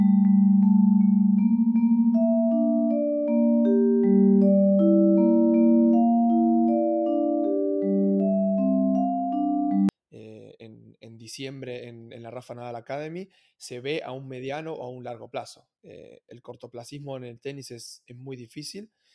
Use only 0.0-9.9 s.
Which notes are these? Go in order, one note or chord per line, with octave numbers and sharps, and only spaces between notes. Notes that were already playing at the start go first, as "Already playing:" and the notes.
Already playing: G3 A3
G3
A3
A3
A#3
A#3
E5
D4
D5
A#3
G4
G3
D5
E4
A#3
A#3
F5
E4
D5
D4
G4
G3
E5
C4
F5
D4
G3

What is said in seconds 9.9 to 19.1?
eh, en, diciembre en, la Rafa Nadal Academy, se ve a un mediano o a un largo plazo. Eh, el cortoplacismo en el tenis es, muy difícil